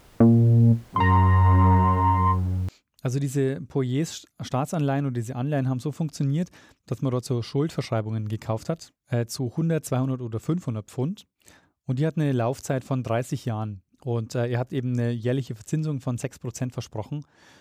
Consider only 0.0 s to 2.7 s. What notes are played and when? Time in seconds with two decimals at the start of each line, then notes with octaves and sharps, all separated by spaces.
0.20 A#2
0.96 F#2 A#5 C6